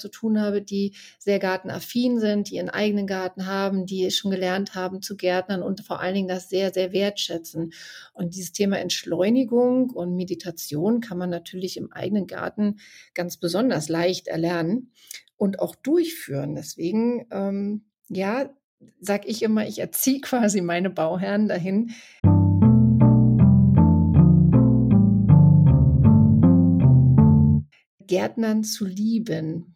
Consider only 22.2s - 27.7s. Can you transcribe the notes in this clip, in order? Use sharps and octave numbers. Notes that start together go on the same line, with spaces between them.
G2 E3 B3 D4
E1 E2 B2 A3
B1 B2 A3 D4
F1 F2 C3 G3
F2 E3 A3 D4
E2 D3 F3
B1 B2 A3 C4
A1 A2 G3
G1 G2 D3 F3
E1 D2 C3
A1 G2 D3 A3
G2 F3 C4
E1 E2 C3
G1 F2 D3 A3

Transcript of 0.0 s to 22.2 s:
zu tun habe, die sehr gartenaffin sind, die ihren eigenen Garten haben, die schon gelernt haben zu gärtnern und vor allen Dingen das sehr, sehr wertschätzen. Und dieses Thema Entschleunigung und Meditation kann man natürlich im eigenen Garten ganz besonders leicht erlernen und auch durchführen. Deswegen, ähm, ja, sag ich immer, ich erziehe quasi meine Bauherren dahin,